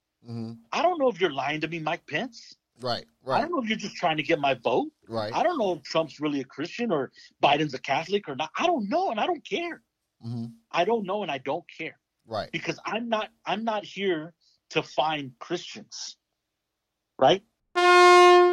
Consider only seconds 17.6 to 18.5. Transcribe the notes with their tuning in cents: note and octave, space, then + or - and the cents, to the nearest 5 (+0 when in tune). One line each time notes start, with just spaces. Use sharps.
F4 +35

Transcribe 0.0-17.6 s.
hmm I don't know if you're lying to me, Mike Pence. Right. Right. I don't know if you're just trying to get my vote. Right. I don't know if Trump's really a Christian or Biden's a Catholic or not. I don't know, and I don't care. hmm I don't know, and I don't care Right. because I'm not I'm not here to find Christians. Right?